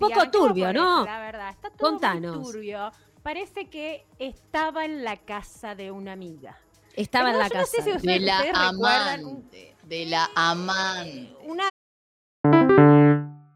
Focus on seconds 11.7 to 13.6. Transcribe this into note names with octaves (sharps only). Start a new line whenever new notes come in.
D3
E4
C4
G4
D3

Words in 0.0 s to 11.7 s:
poco turbio, ¿no? la verdad, está todo Contanos. muy turbio. Parece que estaba en la casa de una amiga. Estaba en la casa. de la amante. De la amante. Una